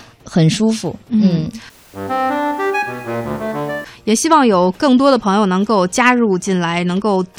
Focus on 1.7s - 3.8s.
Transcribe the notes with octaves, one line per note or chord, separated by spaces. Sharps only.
G2
C4
D4
G4
G#5
B2
A#2
D2
A3
D3
D5